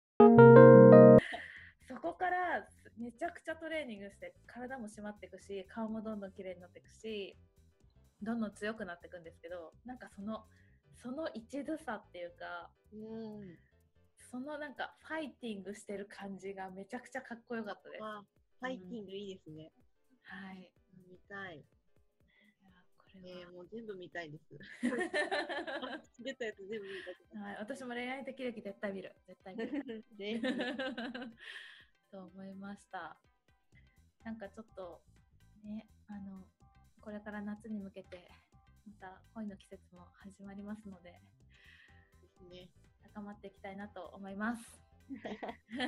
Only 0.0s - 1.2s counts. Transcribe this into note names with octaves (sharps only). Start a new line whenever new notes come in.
A#3 G#4
C3 A#4
D#4 C5
G3
A#3 D#5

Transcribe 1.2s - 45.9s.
そこからめちゃくちゃトレーニングして体も締まっていくし顔もどんどん綺麗になっていくしどんどん強くなっていくんですけどなんかそのその一途さっていうか、うん、そのなんかファイティングしてる感じがめちゃくちゃかっこよかったです。ファイティングいいですね。うん、はい。見たい。これは、もう全部見たいです。出たやつ全部見たはい、私も恋愛的歴絶対見る。絶対見る。と思いました。なんかちょっとね、あのこれから夏に向けてまた恋の季節も始まりますので。ですね。高まっていきたいなと思います。